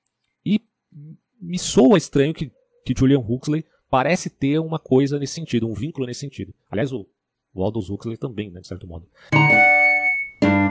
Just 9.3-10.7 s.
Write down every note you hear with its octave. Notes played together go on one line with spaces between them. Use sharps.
D3 A#5 C#7
D5 F#5
G2 D4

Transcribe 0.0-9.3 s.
E me soa estranho que, que Julian Huxley parece ter uma coisa nesse sentido, um vínculo nesse sentido. Aliás, o, o Aldous Huxley também, né, de certo modo.